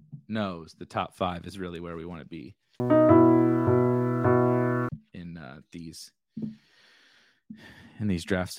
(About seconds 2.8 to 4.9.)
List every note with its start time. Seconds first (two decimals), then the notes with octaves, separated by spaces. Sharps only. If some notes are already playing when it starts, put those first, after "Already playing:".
Already playing: B2
2.90 D#4
3.09 B2 E4
3.67 B2
4.24 B2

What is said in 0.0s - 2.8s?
knows, the top five is really where we want to be